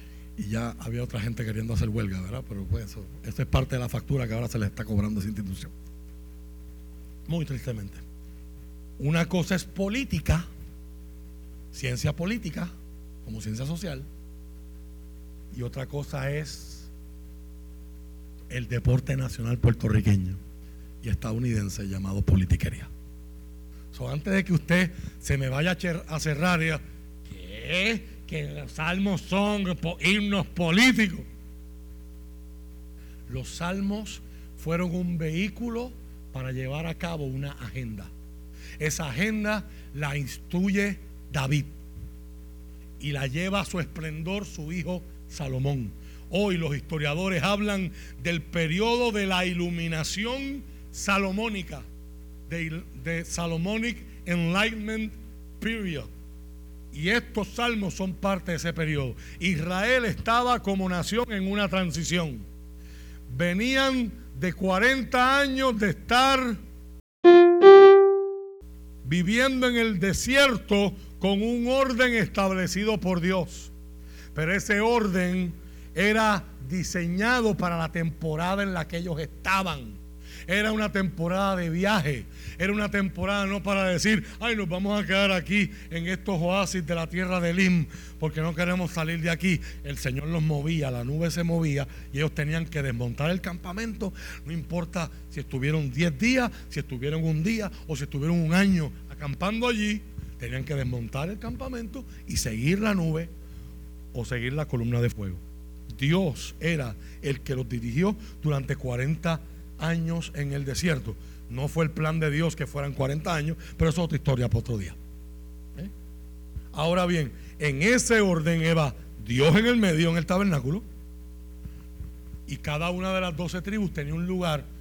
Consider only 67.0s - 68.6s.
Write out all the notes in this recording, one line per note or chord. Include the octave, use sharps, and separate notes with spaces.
F4
G4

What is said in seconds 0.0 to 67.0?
y ya había otra gente queriendo hacer huelga, ¿verdad? Pero pues eso, eso es parte de la factura que ahora se le está cobrando a esa institución. Muy tristemente. Una cosa es política, ciencia política, como ciencia social, y otra cosa es el deporte nacional puertorriqueño y estadounidense llamado politiquería. So, antes de que usted se me vaya a cerrar, ¿qué? Que los salmos son himnos políticos. Los salmos fueron un vehículo para llevar a cabo una agenda. Esa agenda la instruye David y la lleva a su esplendor su hijo Salomón. Hoy los historiadores hablan del periodo de la iluminación salomónica, de, Salomonic Enlightenment Period. Y estos salmos son parte de ese periodo. Israel estaba como nación en una transición. Venían de 40 años de estar